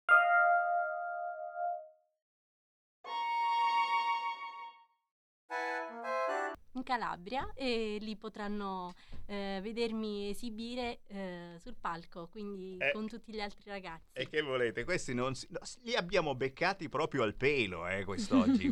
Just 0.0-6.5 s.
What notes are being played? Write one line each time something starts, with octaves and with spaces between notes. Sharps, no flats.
D#5 F5
A#5 C#6
E4 B4 F#5 G#5 A5
A#3
C5 E5 G#5
D4 E4 F#4 G4 A5 F#6